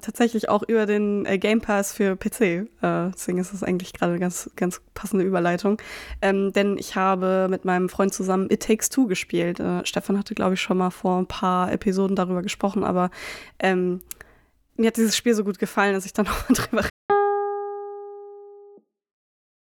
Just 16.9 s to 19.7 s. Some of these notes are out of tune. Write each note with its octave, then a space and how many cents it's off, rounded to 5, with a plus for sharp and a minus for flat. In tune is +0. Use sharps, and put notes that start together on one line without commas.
G#4 -40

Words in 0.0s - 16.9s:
tatsächlich auch über den äh, Game Pass für PC. Äh, deswegen ist das eigentlich gerade eine ganz, ganz passende Überleitung. Ähm, denn ich habe mit meinem Freund zusammen It Takes Two gespielt. Äh, Stefan hatte, glaube ich, schon mal vor ein paar Episoden darüber gesprochen, aber ähm, mir hat dieses Spiel so gut gefallen, dass ich da nochmal drüber